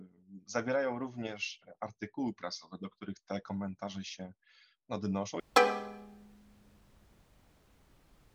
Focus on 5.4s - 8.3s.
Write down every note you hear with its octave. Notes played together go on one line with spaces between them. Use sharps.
G#3 B3 G4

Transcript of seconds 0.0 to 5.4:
zawierają również artykuły prasowe, do których te komentarze się odnoszą